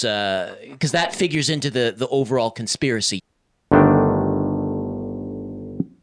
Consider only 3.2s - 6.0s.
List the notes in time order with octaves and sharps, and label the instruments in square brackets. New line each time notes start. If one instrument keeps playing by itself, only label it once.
[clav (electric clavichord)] G1 D3 D#3 A3 D4 G5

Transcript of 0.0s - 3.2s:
because uh, that figures into the the overall conspiracy